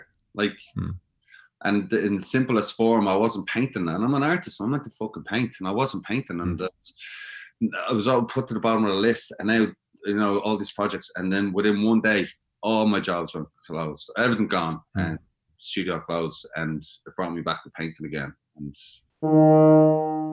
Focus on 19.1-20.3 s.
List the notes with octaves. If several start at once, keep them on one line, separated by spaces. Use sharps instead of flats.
D#3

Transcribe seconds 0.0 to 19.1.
Like, Hmm. and in simplest form, I wasn't painting, and I'm an artist. So I'm meant to fucking paint, and I wasn't painting, and Hmm. uh, I was all put to the bottom of the list, and now you know all these projects, and then within one day, all my jobs were closed, everything gone, Hmm. and studio closed, and it brought me back to painting again, and